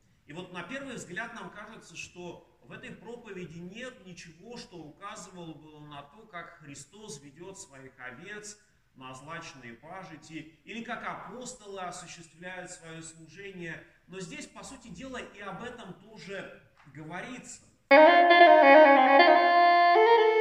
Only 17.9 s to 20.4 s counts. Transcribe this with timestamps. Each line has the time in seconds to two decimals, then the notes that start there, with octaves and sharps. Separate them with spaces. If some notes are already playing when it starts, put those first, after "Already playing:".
17.91 C#4
17.97 D#4
18.07 F4
18.30 F4
18.41 F4
18.47 D#4
18.63 C#4
18.75 D#4
18.85 C#4
18.96 C4
19.07 C#4
19.19 F4
19.28 D#4
19.35 F4
19.96 A4
20.06 A#4
20.18 A4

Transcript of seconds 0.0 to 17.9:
И вот на первый взгляд нам кажется, что в этой проповеди нет ничего, что указывало бы на то, как Христос ведет своих овец, на злачные пажити, или как апостолы осуществляют свое служение. Но здесь, по сути дела, и об этом тоже говорится.